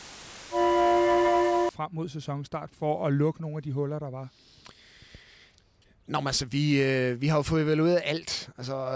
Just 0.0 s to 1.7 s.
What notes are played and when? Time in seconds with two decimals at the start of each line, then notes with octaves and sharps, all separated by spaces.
0.52 F4 D5 F5 B5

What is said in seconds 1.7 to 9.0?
frem mod sæsonstart for at lukke nogle af de huller, der var? Nå, men altså, vi, øh, vi har jo fået evalueret alt, altså,